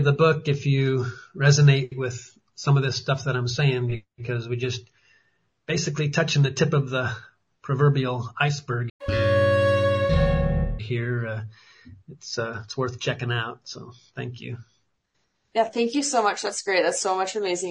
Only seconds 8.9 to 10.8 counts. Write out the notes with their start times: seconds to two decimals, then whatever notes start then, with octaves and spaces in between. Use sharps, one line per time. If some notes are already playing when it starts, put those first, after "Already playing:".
9.08 G2 A#2 C#5
10.09 D#1 D2 E3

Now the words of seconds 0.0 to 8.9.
the book if you resonate with some of this stuff that I'm saying because we just basically touching the tip of the proverbial iceberg